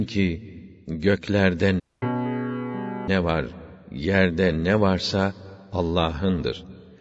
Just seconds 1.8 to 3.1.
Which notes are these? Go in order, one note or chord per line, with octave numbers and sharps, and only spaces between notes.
B2 C#4
G#4
B4
G3